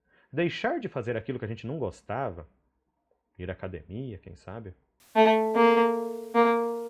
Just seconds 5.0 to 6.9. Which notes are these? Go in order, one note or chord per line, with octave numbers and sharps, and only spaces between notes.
A3
A#3
A#3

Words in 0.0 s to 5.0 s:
Deixar de fazer aquilo que a gente não gostava, ir à academia, quem sabe,